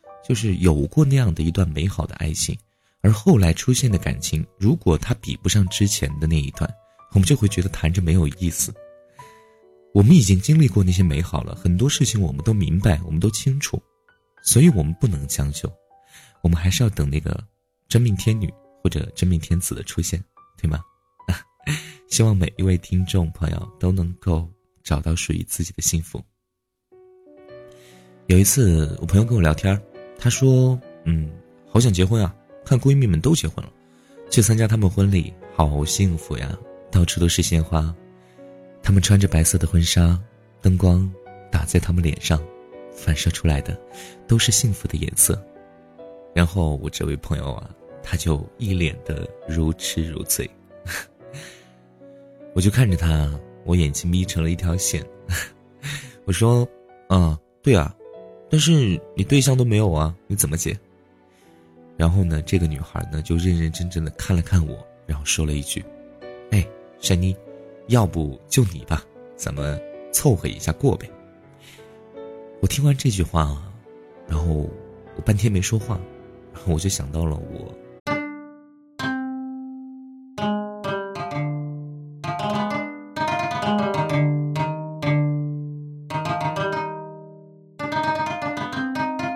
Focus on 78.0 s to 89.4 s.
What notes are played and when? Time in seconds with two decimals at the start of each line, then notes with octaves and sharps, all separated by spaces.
78.07 D4
78.99 C4
80.38 G#3
80.84 G3
81.15 F3
81.31 D3
82.24 F3
82.39 G#3
82.50 G#3
82.55 B3
82.70 D4
83.16 D#4
83.28 F4
83.39 F4
83.51 B3
83.62 G#3
83.78 G3
83.94 D#3
84.09 D3
84.56 D#3
85.02 D3
86.10 D#3
86.25 F3
86.41 D#3
86.56 G3
86.72 D#4
87.79 D4
87.92 D#4
88.03 D#4
88.15 D#4
88.26 F4
88.42 D4
88.57 B3
88.72 C4
88.95 D#4
89.19 F4